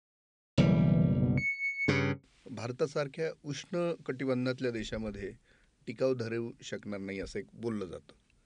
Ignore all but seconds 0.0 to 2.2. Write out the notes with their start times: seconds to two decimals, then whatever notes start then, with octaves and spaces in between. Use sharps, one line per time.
0.58 F#1 B1 E3 G3
1.21 B2
1.38 C#7
1.88 G2 C#3